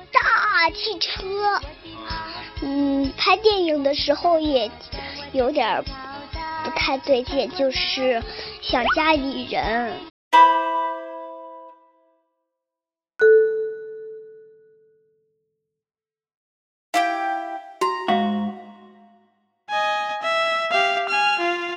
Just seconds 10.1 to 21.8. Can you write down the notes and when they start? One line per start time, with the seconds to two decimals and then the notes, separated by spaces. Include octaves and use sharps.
10.33 E4 C5 B5 D6
13.19 A4 F#6
16.94 E4 G4 F5 G5
17.81 F#4 A#5
18.08 G#2 F#4 F5
19.70 D#5 G#5
20.22 E5
20.71 G4 F5
21.09 G#5 F6
21.39 F4 F5